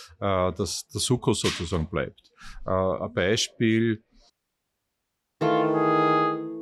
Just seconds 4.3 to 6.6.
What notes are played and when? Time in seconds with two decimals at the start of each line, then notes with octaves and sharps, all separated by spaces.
5.41 D#3 E3 A3 F4
5.74 G#4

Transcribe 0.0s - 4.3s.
äh, dass der Sukkus sozusagen bleibt. Äh, ein Beispiel,